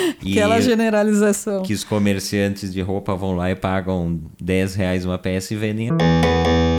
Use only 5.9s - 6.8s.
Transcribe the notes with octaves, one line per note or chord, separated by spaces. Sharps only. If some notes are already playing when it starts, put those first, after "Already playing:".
Already playing: E3
E2
E2 B3
E2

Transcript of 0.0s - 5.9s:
E Aquela generalização. Que os comerciantes de roupa vão lá e pagam 10 reais uma peça e vendem